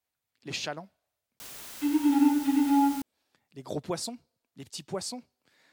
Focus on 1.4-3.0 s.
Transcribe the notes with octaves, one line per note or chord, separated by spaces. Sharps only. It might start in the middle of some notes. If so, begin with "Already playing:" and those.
D4
D#4
D4
C#4
D4
C#4
D4
C#4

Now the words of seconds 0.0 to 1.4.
Les chalands,